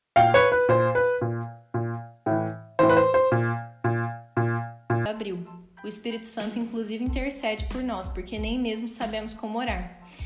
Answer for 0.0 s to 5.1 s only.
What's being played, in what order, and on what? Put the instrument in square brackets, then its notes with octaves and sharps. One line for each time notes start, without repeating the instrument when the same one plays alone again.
[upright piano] A#2 F5 G5
B4 C#5
B4
A#2 C5
B4
A#2
A#2
A2 E3
A2 E3 C5
B4
C5
C5
A#2
A#2
A#2
A#2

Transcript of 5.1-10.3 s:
abriu. O Espírito Santo, inclusive, intercede por nós, porque nem mesmo sabemos como orar.